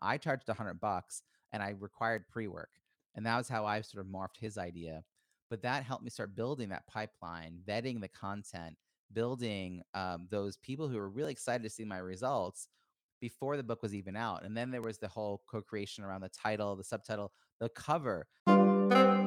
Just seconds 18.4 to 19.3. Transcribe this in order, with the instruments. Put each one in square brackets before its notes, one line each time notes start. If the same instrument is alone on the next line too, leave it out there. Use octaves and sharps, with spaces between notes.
[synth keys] G3 D4 G4 B4 D5 [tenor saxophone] F4
[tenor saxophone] B3
C4